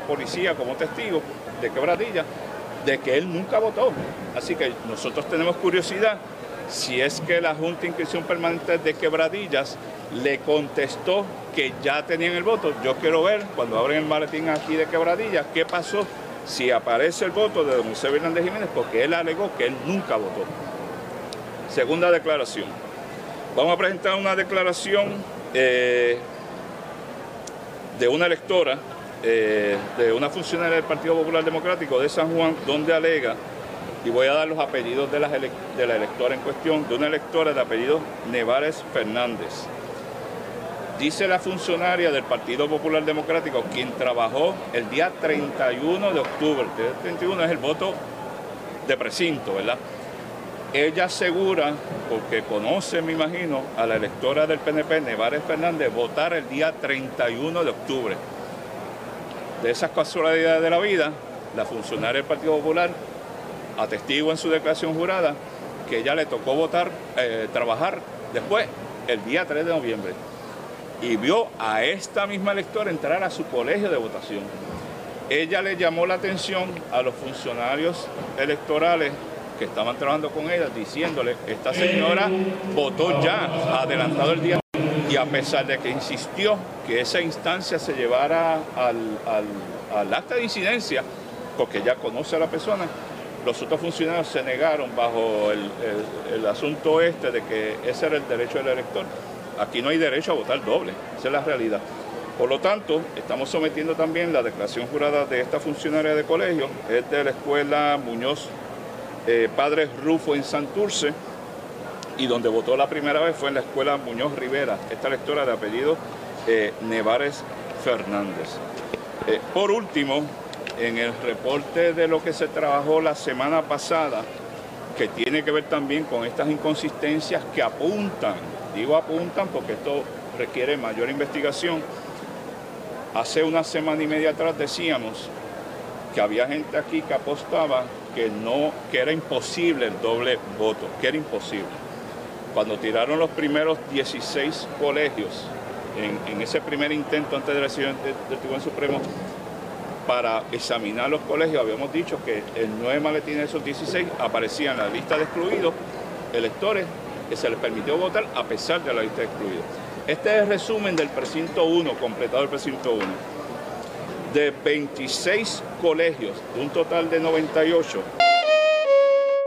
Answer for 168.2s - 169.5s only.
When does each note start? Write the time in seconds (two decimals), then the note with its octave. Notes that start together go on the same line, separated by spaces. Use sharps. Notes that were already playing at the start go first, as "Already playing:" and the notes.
Already playing: F5
168.45 D#5
168.87 C#5